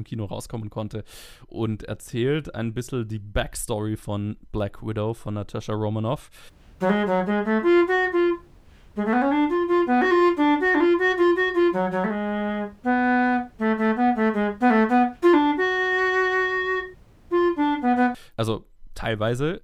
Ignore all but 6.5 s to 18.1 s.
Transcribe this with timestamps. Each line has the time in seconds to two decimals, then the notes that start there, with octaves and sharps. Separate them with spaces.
6.81 F#3
6.89 G#3
7.07 F#3
7.26 G#3
7.45 A3
7.63 F4
7.88 F#4
8.12 F4
8.96 G#3
9.05 A3
9.13 B3
9.22 C#4
9.31 D4
9.50 F4
9.68 F4
9.87 B3
10.02 F#4
10.11 F4
10.37 D4
10.61 F#4
10.75 D4
10.80 F4
10.99 F#4
11.18 F4
11.36 F#4
11.54 F4
11.73 F#3
11.91 F#3
12.04 A3
12.10 G#3
12.84 B3
13.59 A3
13.78 A3
13.96 B3
14.16 A3
14.34 G#3
14.61 B3
14.70 A3
14.89 B3
15.23 F4
15.34 D4
15.57 F#4
17.31 F4
17.56 D4
17.82 B3
17.96 B3